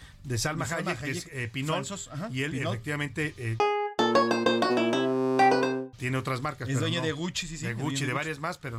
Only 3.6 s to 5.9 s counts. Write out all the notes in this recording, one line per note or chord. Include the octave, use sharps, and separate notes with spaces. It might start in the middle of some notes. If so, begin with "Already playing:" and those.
Already playing: G#4
A#2 A4
C#5
C5
A#2 C5
F#4
B2
A#2 E4
C3 E4
G4
B4
C5